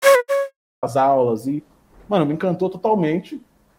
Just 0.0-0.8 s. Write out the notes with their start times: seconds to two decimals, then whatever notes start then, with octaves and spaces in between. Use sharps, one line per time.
0.04 C#5
0.15 B4
0.29 C#5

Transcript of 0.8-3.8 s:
as aulas. E, mano, me encantou totalmente.